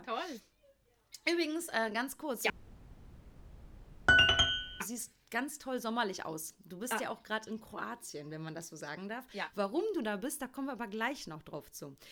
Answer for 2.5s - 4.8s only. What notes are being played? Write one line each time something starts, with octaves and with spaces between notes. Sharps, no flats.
F#6
F7
F#7
G7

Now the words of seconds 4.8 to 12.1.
du siehst ganz toll sommerlich aus. Du bist Ah. ja auch gerade in Kroatien, wenn man das so sagen darf. Ja. Warum du da bist, da kommen wir aber gleich noch drauf zu.